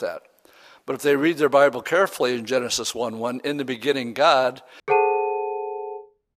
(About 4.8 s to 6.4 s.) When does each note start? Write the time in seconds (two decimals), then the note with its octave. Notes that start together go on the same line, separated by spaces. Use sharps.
4.88 G#4 A4 C5 F#5 A5 D#7